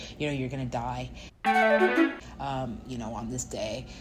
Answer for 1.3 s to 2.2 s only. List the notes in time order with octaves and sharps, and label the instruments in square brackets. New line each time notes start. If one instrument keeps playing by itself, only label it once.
[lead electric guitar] A3 [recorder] G5
[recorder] F#5
E5
D5
[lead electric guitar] A3 [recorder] F#4
[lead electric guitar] B3
[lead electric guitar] C#4 [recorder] E4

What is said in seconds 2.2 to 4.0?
um, you know on this day,